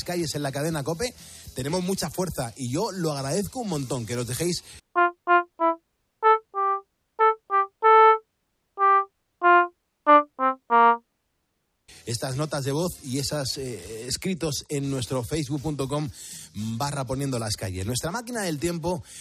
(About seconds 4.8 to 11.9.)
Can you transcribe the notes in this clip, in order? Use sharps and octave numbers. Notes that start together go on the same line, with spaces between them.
F4
F4
E4
A4
G4
A4
G4
A4
G4
F4
D4
C4
A#3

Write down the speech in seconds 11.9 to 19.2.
estas notas de voz y esos escritos en nuestro facebook.com barra poniendo las calles. Nuestra máquina del tiempo